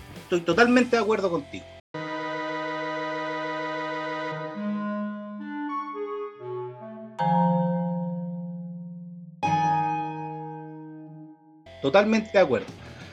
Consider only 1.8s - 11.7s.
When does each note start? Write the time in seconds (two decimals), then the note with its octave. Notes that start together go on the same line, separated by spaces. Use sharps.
1.94 D#3 B4
4.55 G#3
5.39 D4
5.69 C#6
5.93 G#4
6.38 B2
6.79 A3
7.19 D#3 F3 C5 G#5 A#5
9.43 D#3 D#4 G#5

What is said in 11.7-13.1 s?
Totalmente de acuerdo.